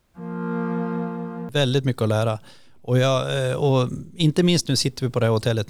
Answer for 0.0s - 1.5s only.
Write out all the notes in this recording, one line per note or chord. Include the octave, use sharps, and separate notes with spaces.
F3 A#3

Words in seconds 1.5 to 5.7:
Väldigt mycket att lära. Och, jag, eh, och inte minst nu sitter vi på det här hotellet.